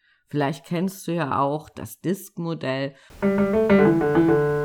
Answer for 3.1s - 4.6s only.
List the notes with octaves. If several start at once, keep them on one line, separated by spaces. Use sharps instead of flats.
G3
G3
A3
G3
D3
E3
D3
E3
D3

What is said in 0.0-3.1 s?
Vielleicht kennst du ja auch das Disk-Modell,